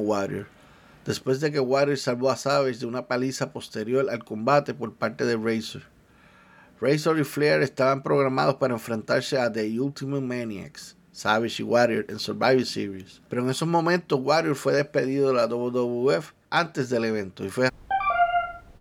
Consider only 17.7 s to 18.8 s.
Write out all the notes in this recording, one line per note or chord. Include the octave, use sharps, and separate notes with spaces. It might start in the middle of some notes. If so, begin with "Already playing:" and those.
G5
D6
F5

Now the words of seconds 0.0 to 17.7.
Warrior. Después de que Warrior salvó a Savage de una paliza posterior al combate por parte de Razor. Razor y Flair estaban programados para enfrentarse a The Ultimate Maniacs, Savage y Warrior en Survivor Series. Pero en esos momentos Warrior fue despedido de la WWF antes del evento y fue